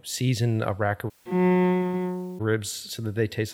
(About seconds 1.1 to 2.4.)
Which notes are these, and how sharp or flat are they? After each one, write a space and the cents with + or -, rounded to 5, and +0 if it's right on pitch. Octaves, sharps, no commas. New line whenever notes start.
F#3 -30